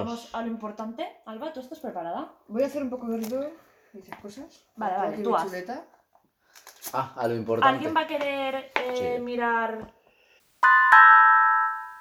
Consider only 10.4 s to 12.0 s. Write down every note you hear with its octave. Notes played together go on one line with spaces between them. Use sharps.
B5 C6 D#6 F#6 A6
A5 B5 E6 G6 G#6 A#6